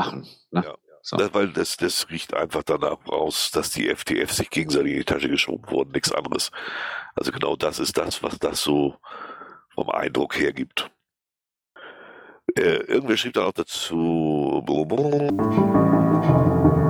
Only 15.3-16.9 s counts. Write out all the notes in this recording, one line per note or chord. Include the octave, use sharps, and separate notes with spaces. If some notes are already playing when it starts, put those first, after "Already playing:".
Already playing: G2
A2
G3
A1
A1
D#3
F1
F1
D#2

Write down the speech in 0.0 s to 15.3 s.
machen. Ne? Ja. So. Das, weil das, das riecht einfach danach raus, dass die FTF sich gegenseitig in die Tasche geschoben wurden, nichts anderes. Also genau das ist das, was das so vom Eindruck her gibt. Äh, irgendwer schrieb dann auch dazu,